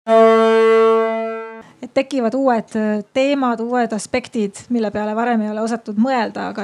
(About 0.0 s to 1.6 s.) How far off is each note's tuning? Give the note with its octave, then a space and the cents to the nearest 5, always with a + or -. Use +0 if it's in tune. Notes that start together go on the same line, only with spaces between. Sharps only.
A3 +35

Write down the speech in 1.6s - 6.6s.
et tekivad uued äh, teemad, uued aspektid, mille peale varem ei ole osatud mõelda, aga